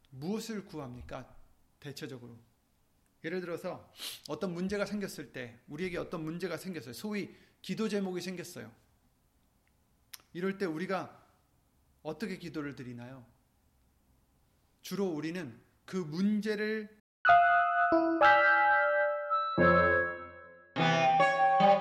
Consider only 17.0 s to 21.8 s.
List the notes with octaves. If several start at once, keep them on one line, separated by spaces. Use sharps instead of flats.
F5 D#6 E6 F#6
E4
D5 G#5 E6 F6 G6 B6
E6
F2 C5 C#5
C3 E3 B3
G5
C#5
G5
G3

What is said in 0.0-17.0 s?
무엇을 구합니까? 대체적으로. 예를 들어서 어떤 문제가 생겼을 때 우리에게 어떤 문제가 생겼어요. 소위 기도 제목이 생겼어요. 이럴 때 우리가 어떻게 기도를 드리나요? 주로 우리는 그 문제를